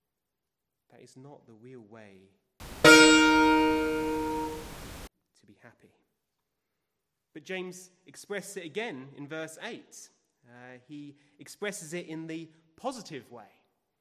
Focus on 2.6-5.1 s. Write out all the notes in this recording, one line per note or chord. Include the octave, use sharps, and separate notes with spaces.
D#4 A#4